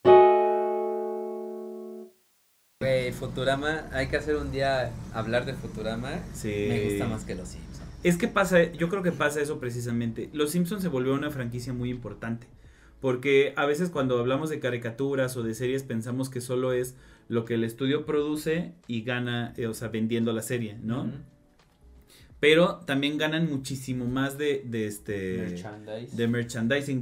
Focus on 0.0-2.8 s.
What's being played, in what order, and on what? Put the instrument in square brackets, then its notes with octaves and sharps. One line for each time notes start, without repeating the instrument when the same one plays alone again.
[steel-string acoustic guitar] A3 F#4 A4 D#5 F#5 G#5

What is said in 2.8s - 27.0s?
Güey, Futurama, hay que hacer un día hablar de Futurama. Sí. Me gusta más que los Simpsons. Es que pasa, yo creo que pasa eso precisamente. Los Simpsons se volvió una franquicia muy importante. Porque a veces cuando hablamos de caricaturas o de series pensamos que solo es lo que el estudio produce y gana, eh, o sea, vendiendo la serie, ¿no? Pero también ganan muchísimo más de, de este... Merchandise. de merchandising.